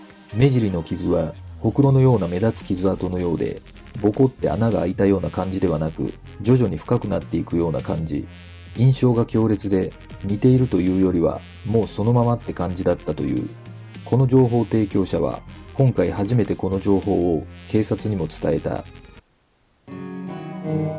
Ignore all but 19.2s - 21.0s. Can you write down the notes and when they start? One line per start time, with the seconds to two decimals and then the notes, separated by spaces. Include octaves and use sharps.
19.88 C#3 F#3
20.27 D#3 F#3 E4
20.64 G2 B2 D3 D#3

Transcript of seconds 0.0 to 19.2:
目尻の傷はほくろのような目立つ傷跡のようで、ボコって穴が開いたような感じではなく、徐々に深くなっていくような感じ。印象が強烈で、似ているというよりは、もうそのままって感じだったという。この情報提供者は、今回初めてこの情報を警察にも伝えた。